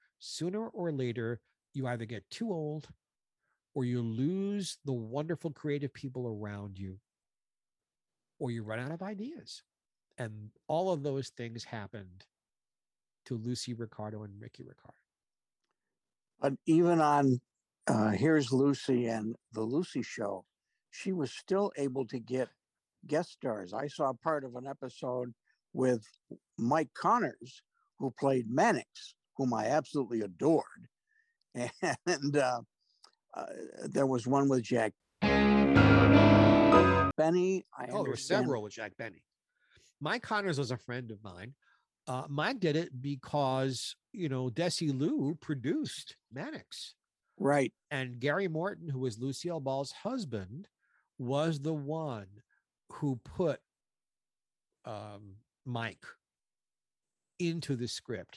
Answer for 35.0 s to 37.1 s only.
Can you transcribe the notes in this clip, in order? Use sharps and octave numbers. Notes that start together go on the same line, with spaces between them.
C#2 G#3
G#1 D#2 D#3 F6
D4 E4
F#2 B4 D#6